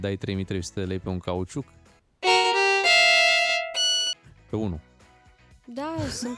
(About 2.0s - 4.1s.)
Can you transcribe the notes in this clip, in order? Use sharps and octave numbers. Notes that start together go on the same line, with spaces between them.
F#4 A#4
G4
E5 F5
F#6